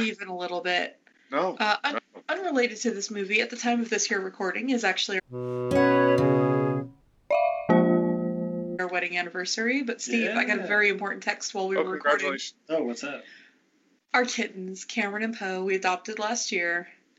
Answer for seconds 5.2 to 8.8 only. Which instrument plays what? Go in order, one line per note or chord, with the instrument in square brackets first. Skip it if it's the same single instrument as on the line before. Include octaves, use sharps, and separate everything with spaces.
[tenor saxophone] B2
[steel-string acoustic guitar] C#4 F#5 [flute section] B4 C#5
[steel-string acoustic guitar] C#3 [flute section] G#4
[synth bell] D5 E5 F5
F3 G#3 A#3 F4 C5